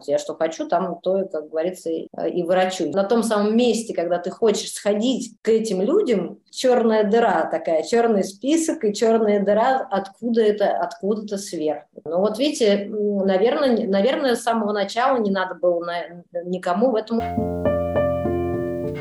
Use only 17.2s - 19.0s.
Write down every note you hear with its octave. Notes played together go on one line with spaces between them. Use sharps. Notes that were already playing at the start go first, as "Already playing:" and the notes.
Already playing: F2 F5
F2
F2 D5
C3 D5
F2 F4
F2 F4
D3 A4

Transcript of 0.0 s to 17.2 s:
Я что хочу, там то, как говорится, и, и. На том самом месте, когда ты хочешь сходить к этим людям, черная дыра такая, черный список и черная дыра, откуда это, откуда-то сверху. Ну вот видите, наверное, наверное, с самого начала не надо было на, никому в этом